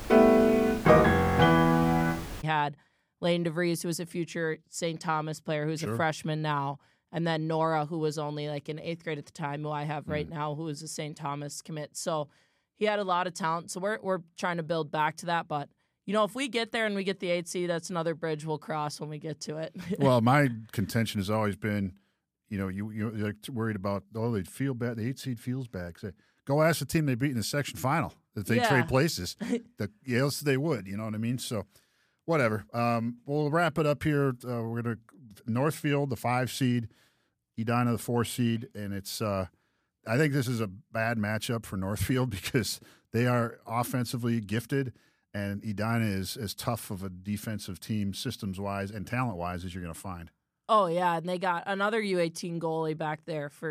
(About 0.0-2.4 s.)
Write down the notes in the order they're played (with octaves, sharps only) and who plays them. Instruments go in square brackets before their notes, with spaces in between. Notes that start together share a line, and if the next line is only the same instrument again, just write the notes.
[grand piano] G3 A3 B3 E4
D#1 A1 A#3 D#5 D6
F1 G#6
E2 E3 B3 G7